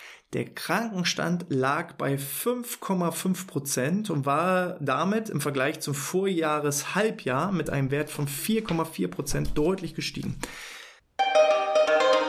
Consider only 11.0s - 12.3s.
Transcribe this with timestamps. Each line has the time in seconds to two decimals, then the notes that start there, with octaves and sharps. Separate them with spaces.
11.19 G5
11.35 D#5
11.50 G4
11.75 D#5
11.87 D#3
12.00 C5
12.13 D#4